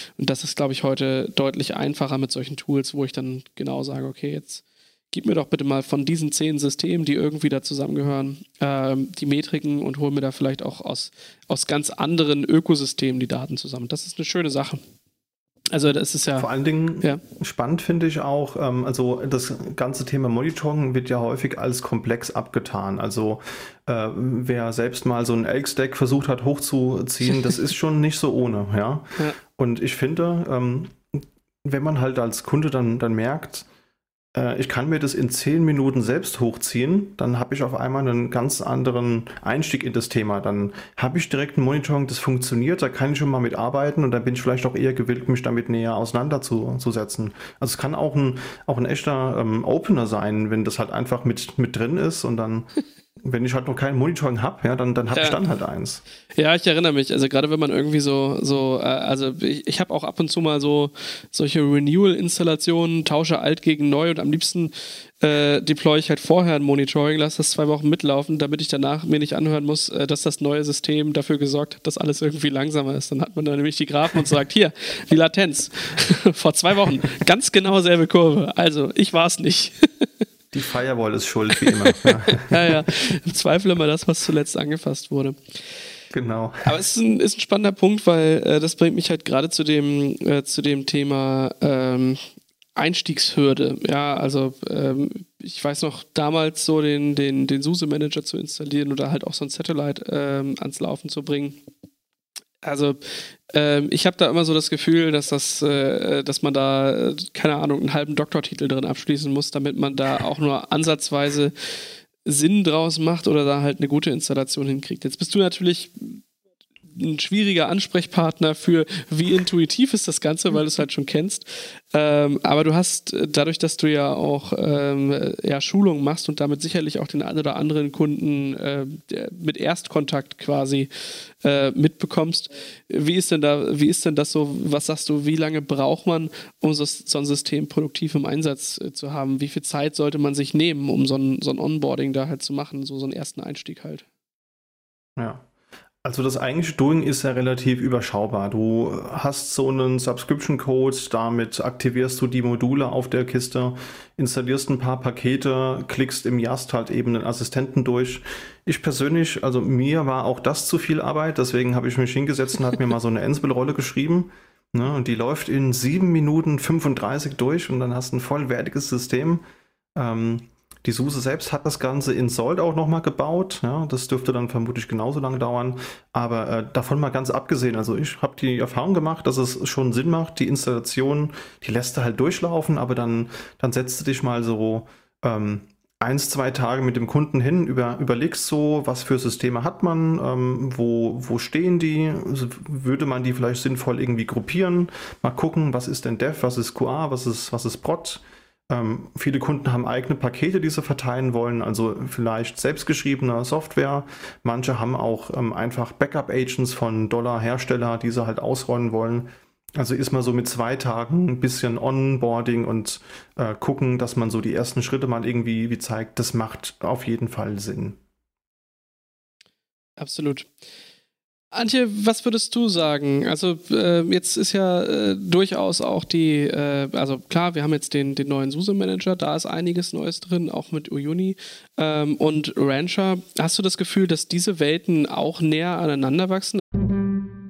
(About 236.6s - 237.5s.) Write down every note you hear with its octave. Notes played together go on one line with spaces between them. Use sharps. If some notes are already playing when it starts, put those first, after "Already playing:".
A#1 A2 G3
F#3
G3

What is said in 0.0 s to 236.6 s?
Und das ist, glaube ich, heute deutlich einfacher mit solchen Tools, wo ich dann genau sage, okay, jetzt gib mir doch bitte mal von diesen zehn Systemen, die irgendwie da zusammengehören, ähm, die Metriken und hol mir da vielleicht auch aus, aus ganz anderen Ökosystemen die Daten zusammen. Das ist eine schöne Sache. Also das ist ja. Vor allen Dingen ja. spannend finde ich auch, ähm, also das ganze Thema Monitoring wird ja häufig als komplex abgetan. Also äh, wer selbst mal so ein Elk-Stack versucht hat hochzuziehen, das ist schon nicht so ohne, ja. ja. Und ich finde, ähm, wenn man halt als Kunde dann, dann merkt, ich kann mir das in zehn Minuten selbst hochziehen, dann habe ich auf einmal einen ganz anderen Einstieg in das Thema. Dann habe ich direkt ein Monitoring, das funktioniert, da kann ich schon mal mitarbeiten und dann bin ich vielleicht auch eher gewillt, mich damit näher auseinanderzusetzen. Also es kann auch ein, auch ein echter ähm, Opener sein, wenn das halt einfach mit, mit drin ist und dann wenn ich halt noch kein Monitoring habe, ja, dann, dann habe ja. ich dann halt eins. Ja, ich erinnere mich. Also gerade wenn man irgendwie so, so, äh, also ich, ich habe auch ab und zu mal so solche Renewal-Installationen, tausche alt gegen neu und am liebsten äh, deploy ich halt vorher ein Monitoring, lasse das zwei Wochen mitlaufen, damit ich danach mir nicht anhören muss, äh, dass das neue System dafür gesorgt hat, dass alles irgendwie langsamer ist. Dann hat man dann nämlich die Graphen und sagt, hier, die Latenz. Vor zwei Wochen, ganz genau selbe Kurve. Also, ich war es nicht. Die Firewall ist schuld, wie immer. ja, ja. Im Zweifel immer das, was zuletzt angefasst wurde. Genau. Aber es ist ein, ist ein spannender Punkt, weil äh, das bringt mich halt gerade zu dem, äh, zu dem Thema ähm, Einstiegshürde. Ja, also ähm, ich weiß noch, damals so den, den, den SUSE-Manager zu installieren oder halt auch so ein Satellite ähm, ans Laufen zu bringen also ähm, ich habe da immer so das Gefühl, dass das, äh, dass man da, äh, keine Ahnung, einen halben Doktortitel drin abschließen muss, damit man da auch nur ansatzweise Sinn draus macht oder da halt eine gute Installation hinkriegt. Jetzt bist du natürlich ein schwieriger Ansprechpartner für, wie intuitiv ist das Ganze, weil du es halt schon kennst. Ähm, aber du hast äh, dadurch, dass du ja auch ähm, ja, Schulungen machst und damit sicherlich auch den einen oder anderen Kunden äh, mit Erstkontakt quasi äh, mitbekommst. Wie ist denn da, wie ist denn das so, was sagst du, wie lange braucht man, um so, so ein System produktiv im Einsatz äh, zu haben? Wie viel Zeit sollte man sich nehmen, um so ein, so ein Onboarding da halt zu machen, so, so einen ersten Einstieg halt? Ja. Also das eigentliche Doing ist ja relativ überschaubar. Du hast so einen Subscription Code, damit aktivierst du die Module auf der Kiste, installierst ein paar Pakete, klickst im Yast halt eben den Assistenten durch. Ich persönlich, also mir war auch das zu viel Arbeit, deswegen habe ich mich hingesetzt und habe mir mal so eine Ansible-Rolle geschrieben. Ne, und die läuft in 7 Minuten 35 durch und dann hast du ein vollwertiges System. Ähm, die SUSE selbst hat das Ganze in Sold auch nochmal gebaut. Ja, das dürfte dann vermutlich genauso lange dauern. Aber äh, davon mal ganz abgesehen, also ich habe die Erfahrung gemacht, dass es schon Sinn macht, die Installation, die lässt du halt durchlaufen, aber dann, dann setzt du dich mal so ähm, eins, zwei Tage mit dem Kunden hin, über, überlegst so, was für Systeme hat man, ähm, wo, wo stehen die, also würde man die vielleicht sinnvoll irgendwie gruppieren, mal gucken, was ist denn Dev, was ist QA, was ist, was ist Prot Ähm, viele Kunden haben eigene Pakete, die sie verteilen wollen, also vielleicht selbstgeschriebene Software. Manche haben auch ähm, einfach Backup-Agents von Dollar-Hersteller, die sie halt ausrollen wollen. Also ist man so mit zwei Tagen ein bisschen Onboarding und äh, gucken, dass man so die ersten Schritte mal irgendwie wie zeigt, das macht auf jeden Fall Sinn. Absolut. Antje, was würdest du sagen? Also äh, jetzt ist ja äh, durchaus auch die, äh, also klar, wir haben jetzt den, den neuen SUSE-Manager, da ist einiges Neues drin, auch mit Uyuni ähm, und Rancher. Hast du das Gefühl, dass diese Welten auch näher aneinander wachsen?